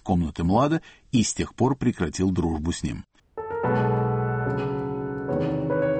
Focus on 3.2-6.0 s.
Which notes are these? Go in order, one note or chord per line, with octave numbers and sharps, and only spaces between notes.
A4
A#4
B1 B2 G#3 A4 B4
D2 C#3 F#3
E2 C3 D#3 B4 C#5
B4 C#5
C#5